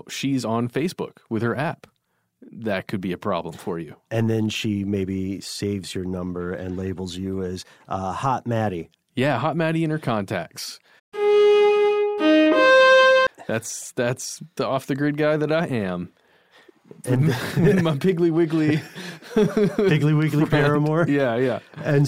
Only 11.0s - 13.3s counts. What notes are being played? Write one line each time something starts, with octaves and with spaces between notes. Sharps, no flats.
G#4
D#4
C5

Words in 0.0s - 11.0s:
she's on Facebook with her app. That could be a problem for you. And then she maybe saves your number and labels you as uh, Hot Maddie. Yeah, Hot Maddie in her contacts.